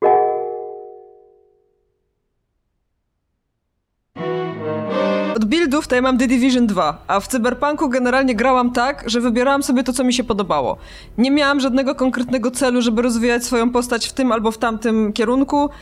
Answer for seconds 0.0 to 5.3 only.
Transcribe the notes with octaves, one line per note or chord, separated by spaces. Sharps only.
F#4 G#4 A#4 D#5 F#5 G#5
E3 F#4
A2 D#3
G3 D4 D#4 G4 C5 C#5